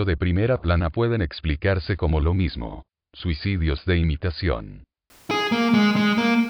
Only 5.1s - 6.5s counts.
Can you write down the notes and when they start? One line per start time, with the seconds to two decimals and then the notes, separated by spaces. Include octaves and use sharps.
5.31 G#4
5.52 A#3
5.74 G#3
5.96 G#3
6.18 A#3